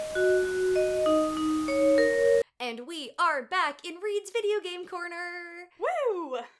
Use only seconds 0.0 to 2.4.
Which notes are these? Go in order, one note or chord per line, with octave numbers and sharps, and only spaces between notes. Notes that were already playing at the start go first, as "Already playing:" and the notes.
Already playing: D#5
F#4
F#4
D#5
D#4
D#4
C#5
A#4